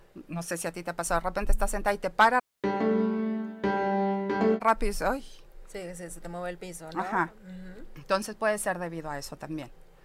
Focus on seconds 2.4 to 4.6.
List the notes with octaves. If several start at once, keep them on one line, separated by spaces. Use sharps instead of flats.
G3
A3
G3
G3
A3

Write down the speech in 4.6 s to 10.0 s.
rápido y dices, ¡ay! Sí, se te mueve el piso, ¿no? Ajá. Entonces puede ser debido a eso también.